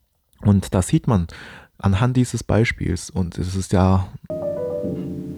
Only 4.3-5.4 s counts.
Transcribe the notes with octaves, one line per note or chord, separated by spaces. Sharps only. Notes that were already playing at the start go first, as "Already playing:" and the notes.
Already playing: G#1 F#2 F3 D#5
D5
B4
D5
F#1 F2 D3 F3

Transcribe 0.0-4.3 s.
Und da sieht man anhand dieses Beispiels, und es ist ja,